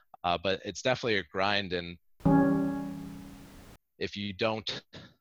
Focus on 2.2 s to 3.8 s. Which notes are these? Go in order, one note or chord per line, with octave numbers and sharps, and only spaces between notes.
E3 G3 C#4